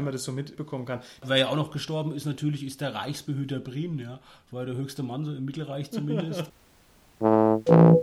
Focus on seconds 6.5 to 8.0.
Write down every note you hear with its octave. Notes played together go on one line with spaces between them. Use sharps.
A2
A#1 E3